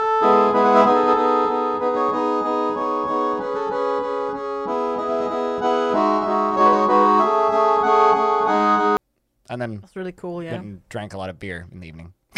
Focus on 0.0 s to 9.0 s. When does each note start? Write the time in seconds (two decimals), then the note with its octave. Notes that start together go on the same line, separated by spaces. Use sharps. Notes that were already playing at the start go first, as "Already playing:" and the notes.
Already playing: A4
0.21 G#3 B3 E4 G#4
0.53 G#3 B3 E4 G#4 B4
0.64 F#5
0.75 E5
0.85 B3 D#4 G#4
0.96 A4
1.07 A4
1.17 B3 D#4 G#4
1.48 B3 D#4 G#4
1.80 B3 D#4 G#4 B4
1.96 C#5
2.12 B3 D#4 G#4 D#5
2.44 B3 D#4 G#4
2.75 B3 D#4 G#4 C#5
3.07 B3 D#4 G#4
3.39 C#4 G#4 B4
3.55 A4
3.70 C#4 G#4 B4
4.02 C#4 G#4
4.34 C#4 G#4
4.66 B3 E4 G#4
4.97 B3 E4 G#4 D#5
5.09 E5
5.20 D#5
5.29 B3 E4 G#4
5.61 B3 E4 G#4 F#5
5.92 G#3 D#4 F#4 E5
6.25 G#3 D#4 F#4
6.56 G#3 D#4 F#4 C#5
6.65 B4
6.72 C#5
6.88 G#3 D#4 F#4 B4
7.19 A3 C#4 G#4 E5
7.51 A3 C#4 G#4
7.83 A3 C#4 G#4 F#5
8.15 A3 C#4 G#4
8.46 G#3 D#4 G#4 F#5
8.78 G#3 D#4 G#4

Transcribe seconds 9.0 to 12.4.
And then That's really cool. Yeah. and drank a lot of beer in the evening.